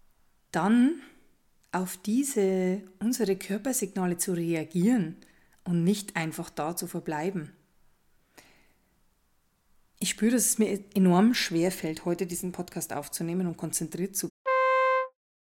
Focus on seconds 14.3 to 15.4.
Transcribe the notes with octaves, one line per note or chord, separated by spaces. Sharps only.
C5